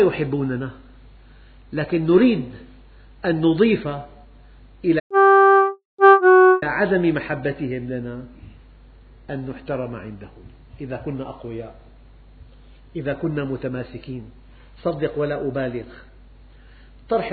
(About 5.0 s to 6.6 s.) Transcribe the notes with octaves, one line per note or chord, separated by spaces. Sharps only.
G4
G4
F#4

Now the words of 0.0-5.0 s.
يحبوننا لكن نريد أن نضيف إلى